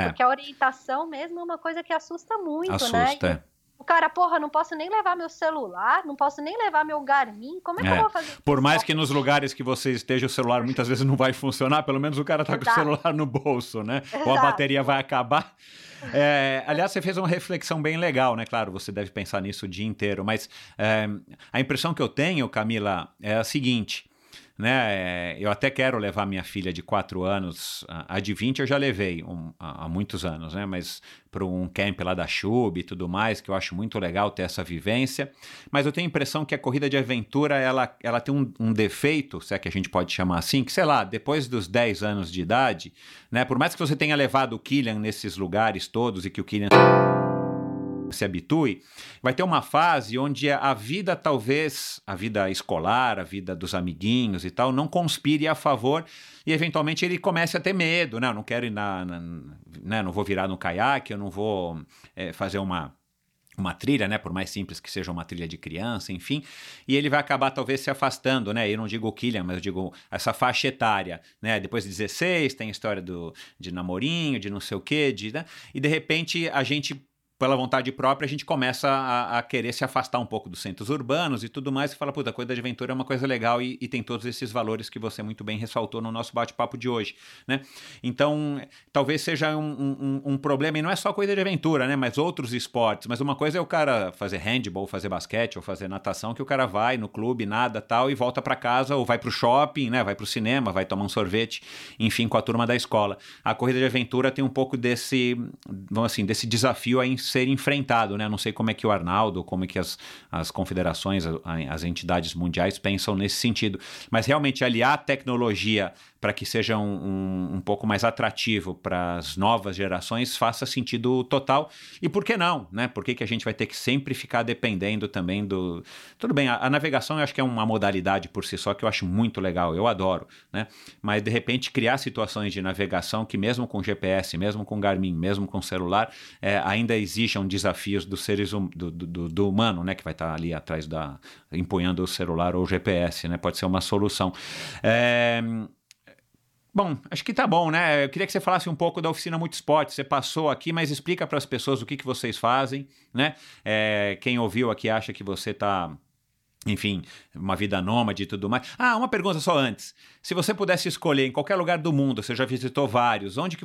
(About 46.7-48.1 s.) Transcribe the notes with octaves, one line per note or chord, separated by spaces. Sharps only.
G2 C3 F3 B4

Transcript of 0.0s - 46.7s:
É. Porque a orientação mesmo é uma coisa que assusta muito, assusta. né? E o cara, porra, não posso nem levar meu celular, não posso nem levar meu Garmin, como é que é. eu vou fazer Por mais que nos lugares que você esteja o celular muitas vezes não vai funcionar, pelo menos o cara tá Exato. com o celular no bolso, né? Exato. Ou a bateria vai acabar. É, aliás, você fez uma reflexão bem legal, né? Claro, você deve pensar nisso o dia inteiro, mas é, a impressão que eu tenho, Camila, é a seguinte né? É, eu até quero levar minha filha de 4 anos, a de 20 eu já levei um, há muitos anos, né? Mas para um camp lá da Chub e tudo mais, que eu acho muito legal ter essa vivência. Mas eu tenho a impressão que a corrida de aventura ela, ela tem um, um defeito, se é que a gente pode chamar assim, que sei lá, depois dos 10 anos de idade, né? Por mais que você tenha levado o Killian nesses lugares todos e que o Killian